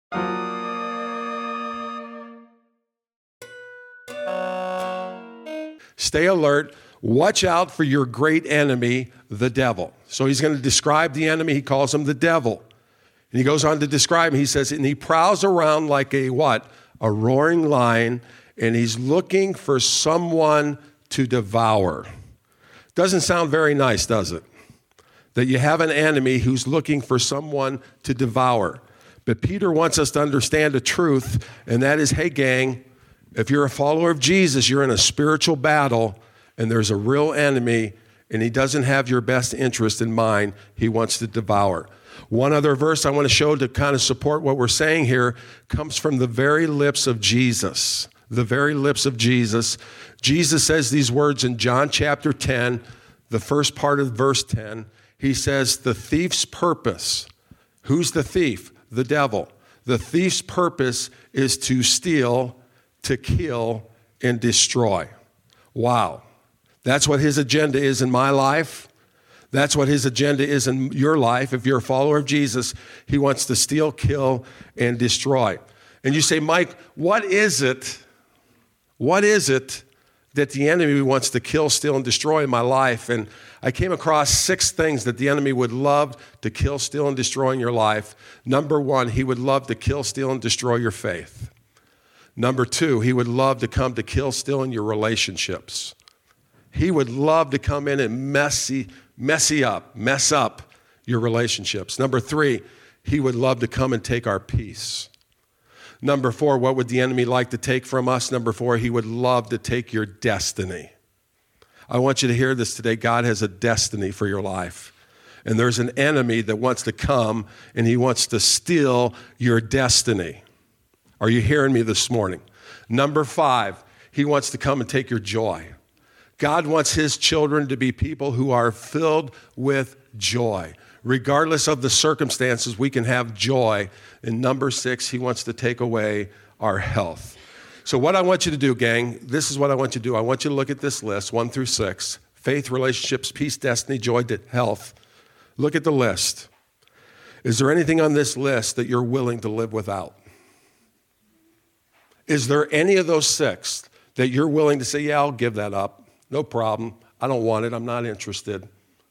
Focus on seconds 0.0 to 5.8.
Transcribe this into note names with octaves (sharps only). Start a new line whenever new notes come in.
F3 F#3 A#3 D5 F5 D#6
B4
B3 D5
F#3
A#3 E4 A#4
D#4